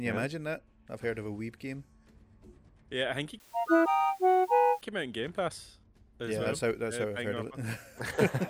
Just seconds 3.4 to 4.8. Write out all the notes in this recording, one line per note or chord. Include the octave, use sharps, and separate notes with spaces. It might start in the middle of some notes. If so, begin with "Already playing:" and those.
F5 A#5
E4 D#6 F#6
G5 A#5 D#6
F#4 F#5
B4 G#5 A#5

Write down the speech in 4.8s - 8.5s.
came out in Game Pass. As yeah, well. that's how that's uh, how I've heard of